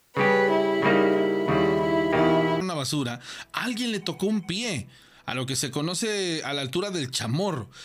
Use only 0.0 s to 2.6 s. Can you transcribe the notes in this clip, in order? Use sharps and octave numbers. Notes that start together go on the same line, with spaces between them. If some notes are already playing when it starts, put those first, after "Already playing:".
C#3 G3 C#4 G4 B4
E4
C#3 G3 A#3 D#4
E4
D#2 C#3 G3 E4
E4
E2 B2 A#3 D#4 E4 G4